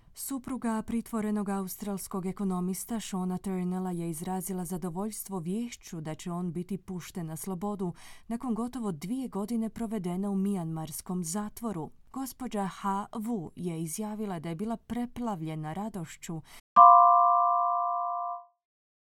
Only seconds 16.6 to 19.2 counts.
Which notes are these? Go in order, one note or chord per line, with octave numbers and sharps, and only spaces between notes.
F5 B5 C6 D6